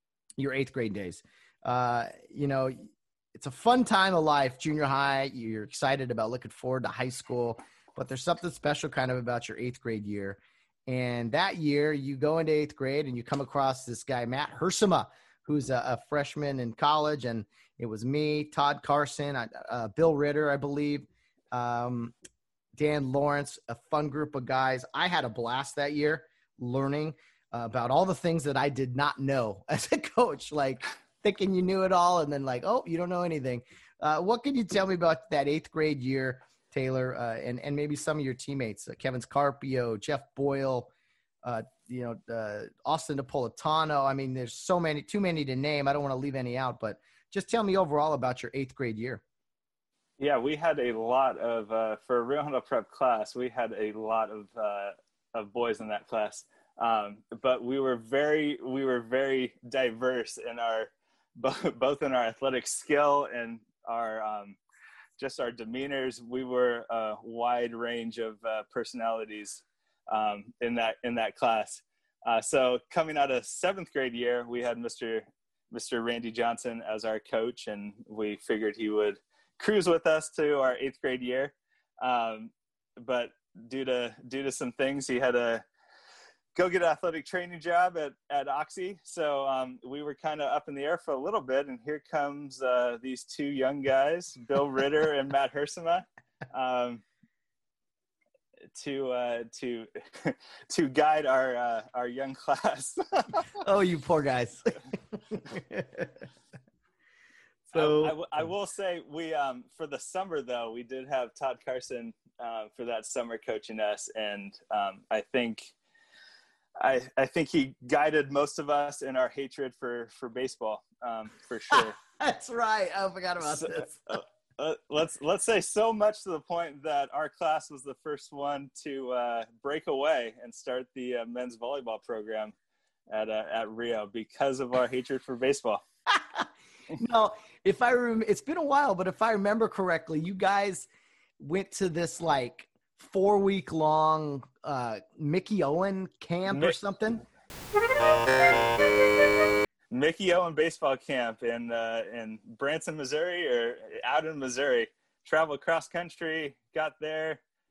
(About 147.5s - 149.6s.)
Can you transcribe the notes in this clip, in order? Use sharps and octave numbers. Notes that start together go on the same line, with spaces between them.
G#4
A#4
C5
D5
A#2 D#5
C3
F5
A#2
G#2 D5
C5
D5
D#5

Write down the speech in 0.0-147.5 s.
your eighth grade days. Uh, you know, it's a fun time of life, junior high. You're excited about looking forward to high school, but there's something special kind of about your eighth grade year. And that year, you go into eighth grade and you come across this guy, Matt Hersema, who's a, a freshman in college. And it was me, Todd Carson, uh, Bill Ritter, I believe, um, Dan Lawrence, a fun group of guys. I had a blast that year learning uh, about all the things that I did not know as a coach, like thinking you knew it all and then like, oh, you don't know anything. Uh, what can you tell me about that eighth grade year, Taylor, uh, and and maybe some of your teammates, uh, Kevin Scarpio, Jeff Boyle, uh, you know, uh, Austin Napolitano. I mean, there's so many, too many to name. I don't want to leave any out, but just tell me overall about your eighth grade year. Yeah, we had a lot of uh, for a Rio Hondo Prep class. We had a lot of uh, of boys in that class, um, but we were very we were very diverse in our both in our athletic skill and our um, just our demeanors. We were a wide range of uh, personalities um, in that in that class. Uh, so coming out of seventh grade year, we had Mr. Mr. Randy Johnson as our coach, and we figured he would cruise with us to our eighth grade year. Um, but due to due to some things, he had to go get an athletic training job at, at Oxy. So um, we were kind of up in the air for a little bit. And here comes uh, these two young guys, Bill Ritter and Matt Hersema, um, to uh, to to guide our uh, our young class. oh, you poor guys. so I, I, w- I will say we um, for the summer though we did have Todd Carson uh, for that summer coaching us, and um, I think I, I think he guided most of us in our hatred for for baseball um, for sure. That's right. I forgot about so, this. uh, uh, let's let's say so much to the point that our class was the first one to uh, break away and start the uh, men's volleyball program at uh, at Rio because of our hatred for baseball. no, if I remember, it's been a while, but if I remember correctly, you guys went to this like four week long uh, Mickey Owen camp Mick, or something?